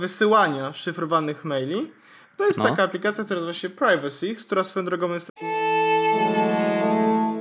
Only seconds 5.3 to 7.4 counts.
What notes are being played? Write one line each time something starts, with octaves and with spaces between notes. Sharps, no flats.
E3 A4
F#3 G#3 A3
A3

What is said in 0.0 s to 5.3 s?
wysyłania szyfrowanych maili, to jest no. taka aplikacja, która nazywa się Privacy, która swoją drogą jest